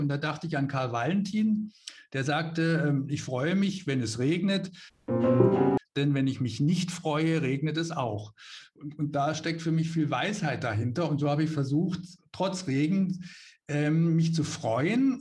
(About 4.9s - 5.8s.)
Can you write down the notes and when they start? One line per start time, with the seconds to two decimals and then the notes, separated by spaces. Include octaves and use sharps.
5.08 A#2 C4
5.24 B2 C4
5.40 C3 G3
5.56 C#3 B3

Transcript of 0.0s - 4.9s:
Und da dachte ich an Karl Valentin, der sagte, ähm, ich freue mich, wenn es regnet,